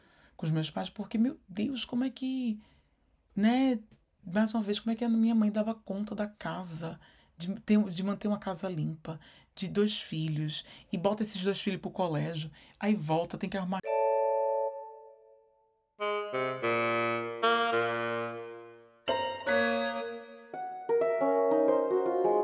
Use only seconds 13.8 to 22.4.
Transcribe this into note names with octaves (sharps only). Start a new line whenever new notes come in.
A4 C#5 D5 E5 A5
G#3
C3
A#2
A#3
A#2
C5 A#5 F#7
A#3 C#5 D#6 F#6 B6
F#5
A#4
E5
C#4
D#4
C5
F#4
F4
G#3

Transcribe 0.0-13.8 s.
com os meus pais, porque, meu Deus, como é que, né, mais uma vez, como é que a minha mãe dava conta da casa, de, ter, de manter uma casa limpa, de dois filhos, e bota esses dois filhos pro colégio, aí volta, tem que arrumar